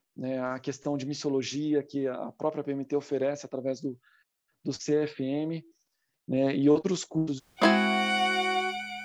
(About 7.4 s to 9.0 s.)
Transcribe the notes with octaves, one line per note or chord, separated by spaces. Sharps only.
G#3 C4 E4 F#4 F#5 G#5 D7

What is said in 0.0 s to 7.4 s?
né, a questão de missiologia que a própria PMT oferece através do, do CFM, né, e outros cursos.